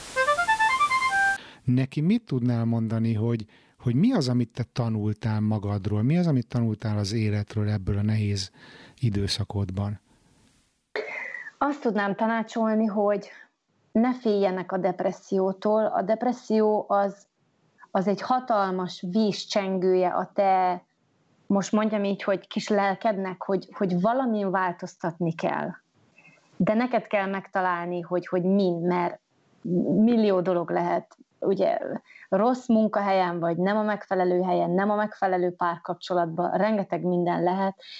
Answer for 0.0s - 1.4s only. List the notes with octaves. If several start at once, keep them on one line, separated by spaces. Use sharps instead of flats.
C5
D5
F5
A5
A5
C6
D6
C6
C6
G5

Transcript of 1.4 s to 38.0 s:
Neki mit tudnál mondani, hogy, hogy mi az, amit te tanultál magadról, mi az, amit tanultál az életről ebből a nehéz időszakodban? Azt tudnám tanácsolni, hogy ne féljenek a depressziótól. A depresszió az, az egy hatalmas vízcsengője a te, most mondjam így, hogy kis lelkednek, hogy, hogy valamin változtatni kell de neked kell megtalálni, hogy, hogy min, mert millió dolog lehet, ugye rossz munkahelyen vagy, nem a megfelelő helyen, nem a megfelelő párkapcsolatban, rengeteg minden lehet,